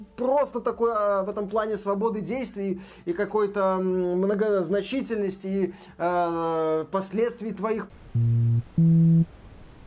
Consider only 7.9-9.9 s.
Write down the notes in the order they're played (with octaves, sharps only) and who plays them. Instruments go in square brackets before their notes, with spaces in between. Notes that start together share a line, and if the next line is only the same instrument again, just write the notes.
[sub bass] A#2
E3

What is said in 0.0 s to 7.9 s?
просто такой а, в этом плане свободы действий и какой-то многозначительности и а, последствий твоих